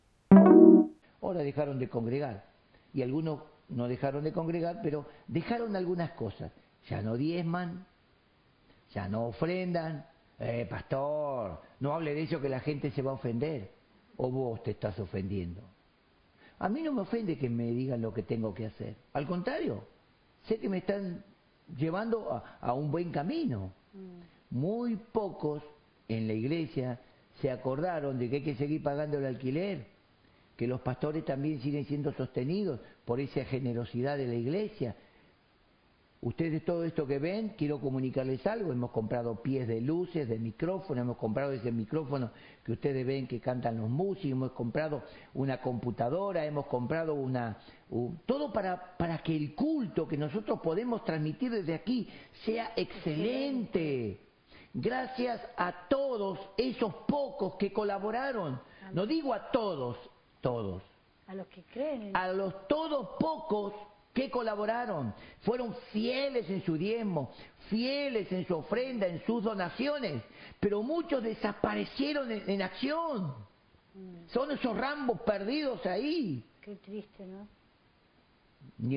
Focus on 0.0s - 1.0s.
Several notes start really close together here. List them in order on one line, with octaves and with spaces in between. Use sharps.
G3 E4 A#3 F#4 D#4